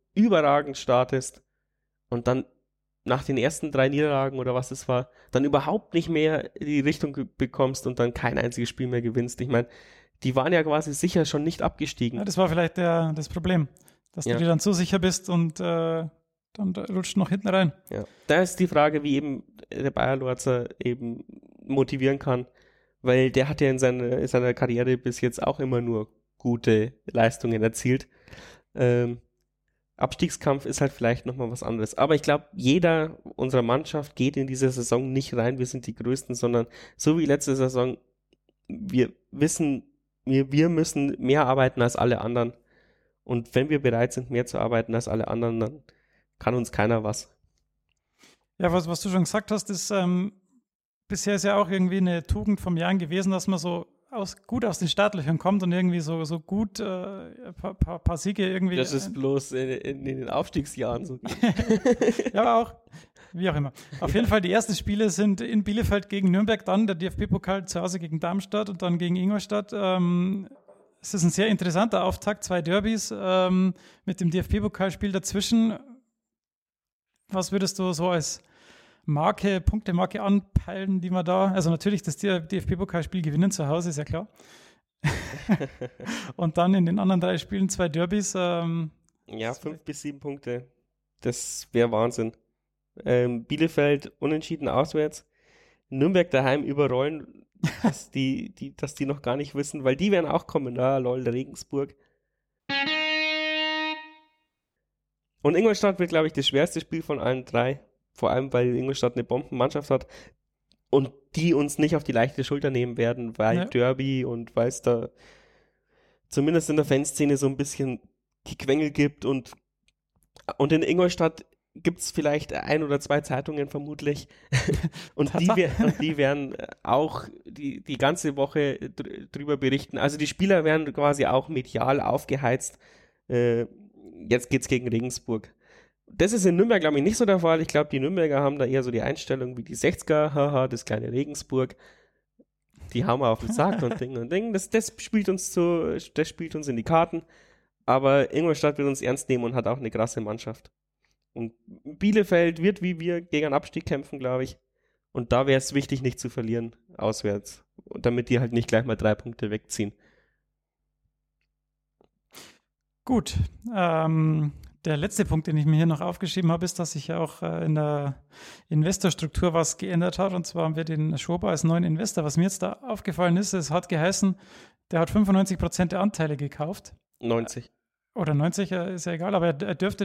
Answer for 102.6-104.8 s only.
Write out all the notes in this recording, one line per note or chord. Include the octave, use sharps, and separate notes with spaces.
C#4
D#4